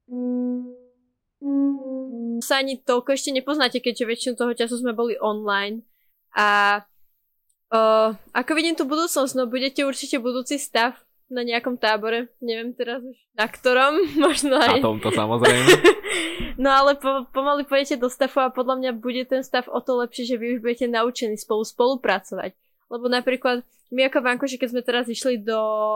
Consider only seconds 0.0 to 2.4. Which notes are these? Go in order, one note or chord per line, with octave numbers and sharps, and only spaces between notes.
B3
C#4
C4
A#3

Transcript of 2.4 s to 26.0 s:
sa ani toľko ešte nepoznáte, keďže väčšinu toho času sme boli online. A uh, ako vidím tú budúcnosť, no budete určite budúci stav na nejakom tábore. Neviem teraz už na ktorom, možno Na aj... tomto samozrejme. No ale po, pomaly pôjdete do stavu a podľa mňa bude ten stav o to lepšie, že vy už budete naučení spolu spolupracovať. Lebo napríklad my ako Vankoši, keď sme teraz išli do,